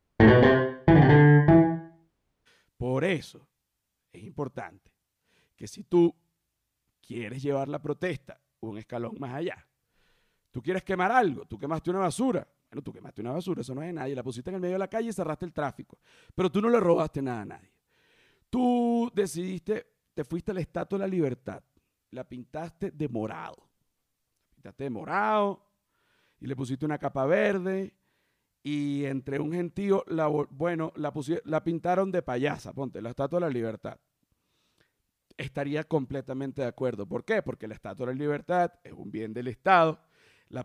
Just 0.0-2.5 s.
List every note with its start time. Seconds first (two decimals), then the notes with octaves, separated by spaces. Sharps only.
0.20 A2
0.27 B2
0.43 C3
0.88 E3
0.95 D3
1.02 C3
1.09 D3
1.48 E3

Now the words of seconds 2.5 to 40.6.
Por eso es importante que si tú quieres llevar la protesta un escalón más allá, tú quieres quemar algo, tú quemaste una basura, bueno, tú quemaste una basura, eso no es de nadie, la pusiste en el medio de la calle y cerraste el tráfico, pero tú no le robaste nada a nadie. Tú decidiste te fuiste a la Estatua de la Libertad, la pintaste de morado. pintaste de morado y le pusiste una capa verde y entre un gentío, la, bueno, la, la pintaron de payasa, ponte, la Estatua de la Libertad. Estaría completamente de acuerdo. ¿Por qué? Porque la Estatua de la Libertad es un bien del Estado. La